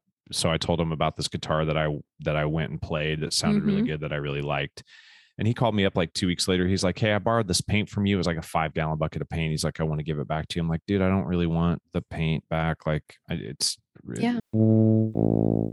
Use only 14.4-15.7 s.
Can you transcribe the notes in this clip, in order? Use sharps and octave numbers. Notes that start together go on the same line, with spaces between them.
A2
A1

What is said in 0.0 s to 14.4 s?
so I told him about this guitar that I, that I went and played that sounded really Mhm. good that I really liked. And he called me up like two weeks later. He's like, Hey, I borrowed this paint from you. It was like a five gallon bucket of paint. He's like, I want to give it back to you. I'm like, dude, I don't really want the paint back. Like, it's Yeah.